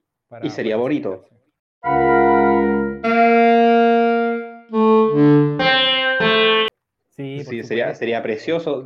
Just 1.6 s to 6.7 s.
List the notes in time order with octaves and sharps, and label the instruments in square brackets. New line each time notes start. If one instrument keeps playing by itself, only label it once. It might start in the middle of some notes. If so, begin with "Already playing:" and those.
[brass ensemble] C#2 A#4 [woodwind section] F5 F#5 B5
[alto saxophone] A#3
[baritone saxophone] A3
D3
[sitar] C4
A3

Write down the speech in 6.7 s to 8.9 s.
Sí, sería, sería precioso.